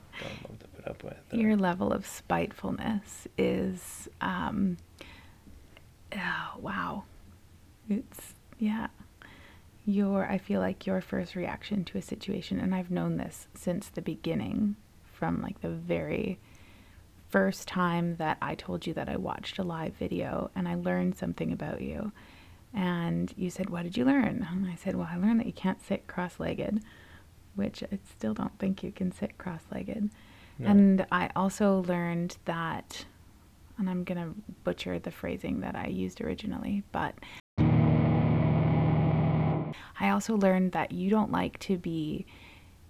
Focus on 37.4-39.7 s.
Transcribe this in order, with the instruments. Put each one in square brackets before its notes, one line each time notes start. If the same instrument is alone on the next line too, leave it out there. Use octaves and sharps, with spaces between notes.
[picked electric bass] F1 A#2 D#3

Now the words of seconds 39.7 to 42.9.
I also learned that you don't like to be